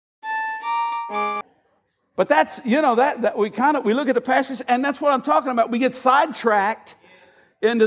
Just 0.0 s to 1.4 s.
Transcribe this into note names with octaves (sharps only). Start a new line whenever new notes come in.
A5
A#5 D6
G#3 D6